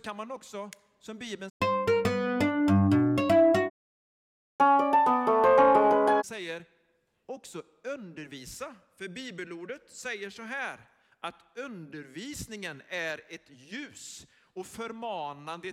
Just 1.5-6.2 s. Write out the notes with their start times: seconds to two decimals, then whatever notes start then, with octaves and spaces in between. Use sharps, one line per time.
1.62 C5
1.88 A#4
2.05 B3
2.41 D4
2.68 G2
2.91 B2
3.18 C#5
3.30 E4
3.54 F#4
4.60 C#4
4.79 D5
4.93 A5
5.06 B3
5.27 A3
5.44 C5
5.58 C#4
5.75 G#3
5.91 B4
6.07 G#5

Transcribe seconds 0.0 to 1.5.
kan man också, som Bibeln